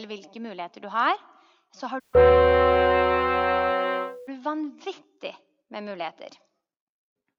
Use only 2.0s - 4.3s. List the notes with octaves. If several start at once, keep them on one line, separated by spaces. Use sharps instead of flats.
D#2 F#3 C4 B4